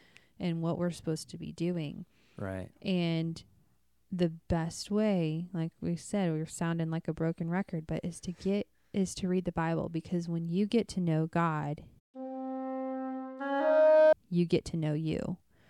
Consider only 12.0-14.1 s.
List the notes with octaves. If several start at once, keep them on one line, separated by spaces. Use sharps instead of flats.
C4
C#4
D#4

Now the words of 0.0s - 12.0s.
and what we're supposed to be doing Right. and the best way like we said we're sounding like a broken record but is to get is to read the bible because when you get to know god